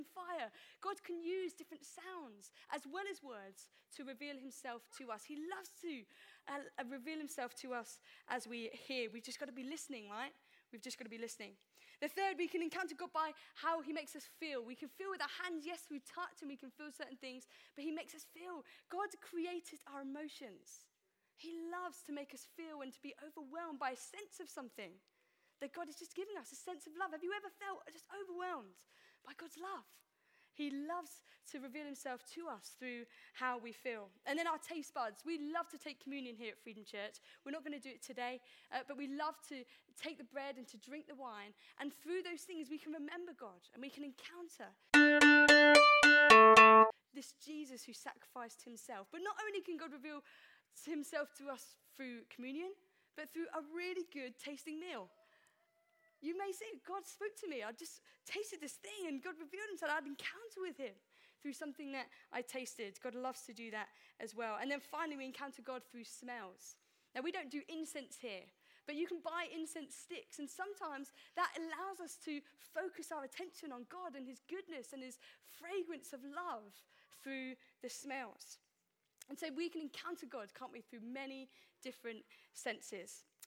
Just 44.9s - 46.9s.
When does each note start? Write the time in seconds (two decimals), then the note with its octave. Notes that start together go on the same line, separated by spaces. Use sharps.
44.94 D4
45.21 D4
45.49 D4
45.75 D5
46.03 D4
46.30 A3
46.57 A3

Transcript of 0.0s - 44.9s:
fire. God can use different sounds as well as words to reveal Himself to us. He loves to uh, reveal Himself to us as we hear. We've just got to be listening, right? We've just got to be listening. The third, we can encounter God by how He makes us feel. We can feel with our hands, yes, we touch and we can feel certain things, but He makes us feel. God created our emotions. He loves to make us feel and to be overwhelmed by a sense of something. That God is just giving us a sense of love. Have you ever felt just overwhelmed by God's love? He loves to reveal himself to us through how we feel. And then our taste buds. We love to take communion here at Freedom Church. We're not going to do it today, uh, but we love to take the bread and to drink the wine. And through those things, we can remember God and we can encounter